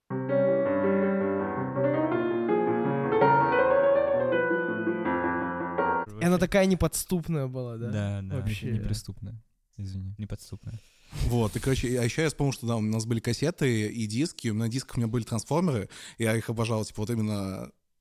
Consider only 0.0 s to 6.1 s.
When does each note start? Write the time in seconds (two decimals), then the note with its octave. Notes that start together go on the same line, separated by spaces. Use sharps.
0.10 C3
0.29 G3 C#4
0.47 E3
0.65 G2
0.83 G3
1.02 G3
1.20 G2
1.39 E2
1.57 C3
1.75 C3 C#4
1.84 D4
1.94 E2 D#4
2.03 E4
2.11 A#2 F4
2.30 A#2
2.48 F3 G#4
2.67 A#2
2.85 C#3
3.03 E2
3.12 A4
3.21 C#3 A#4
3.40 E2
3.52 B4
3.58 E2 C5
3.70 C#5
3.76 E2
3.83 C#5
3.95 E2 D5
4.07 C#5
4.13 B2
4.20 C5
4.32 F3 B4
4.50 F3
4.68 A2
4.87 F3
5.05 F2
5.23 F2
5.41 F2
5.60 F2
5.78 E2 A#4